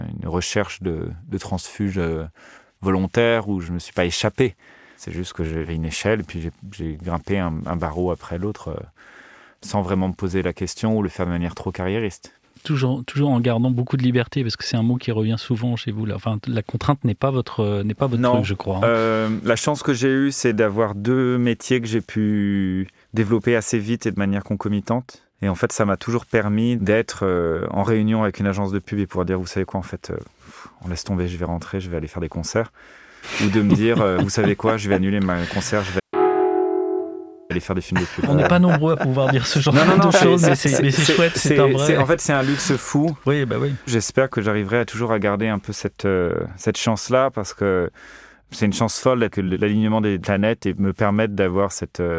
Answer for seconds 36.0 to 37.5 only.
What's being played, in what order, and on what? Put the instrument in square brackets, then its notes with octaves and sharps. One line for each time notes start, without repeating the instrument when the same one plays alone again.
[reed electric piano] E4 F#4 G#4 E5 F#5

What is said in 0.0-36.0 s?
recherche de, transfuge euh, volontaire où je ne me suis pas échappé. C'est juste que j'avais une échelle, et puis j'ai grimpé un, barreau après l'autre euh, sans vraiment me poser la question ou le faire de manière trop carriériste. Toujours, toujours en gardant beaucoup de liberté, parce que c'est un mot qui revient souvent chez vous. Enfin, la contrainte n'est pas votre, n'est pas votre non, truc, je crois. Hein. Euh, la chance que j'ai eue, c'est d'avoir deux métiers que j'ai pu développé assez vite et de manière concomitante. Et en fait, ça m'a toujours permis d'être euh, en réunion avec une agence de pub et pouvoir dire, vous savez quoi, en fait, euh, on laisse tomber, je vais rentrer, je vais aller faire des concerts. Ou de me dire, euh, vous savez quoi, je vais annuler mon concert, je vais